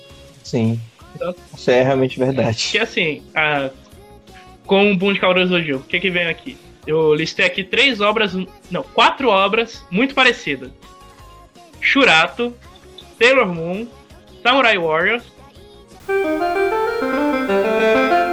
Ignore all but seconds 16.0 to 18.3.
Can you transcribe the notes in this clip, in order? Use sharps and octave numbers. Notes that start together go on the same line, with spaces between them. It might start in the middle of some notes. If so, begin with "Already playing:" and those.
G4
D#4
F4
G4
A4
A#4
C4
C4
D4
C4
G3
A3
A3
C4
F4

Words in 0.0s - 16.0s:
Sim. Então- Isso é realmente verdade. Que assim, a- com o boom de Cavaleiros do Zodíaco, o que que vem aqui? Eu listei aqui três obras, não, quatro obras muito parecidas. Shurato, Sailor Moon, Samurai Warriors